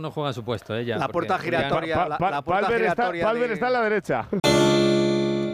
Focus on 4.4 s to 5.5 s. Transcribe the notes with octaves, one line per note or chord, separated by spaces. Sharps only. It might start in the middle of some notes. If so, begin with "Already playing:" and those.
C#2 D4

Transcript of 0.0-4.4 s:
uno juega en su puesto, ¿eh? Ya, La puerta giratoria. Pa- la- pa- la puerta Palmer está, giratoria Palmer de- está en la derecha.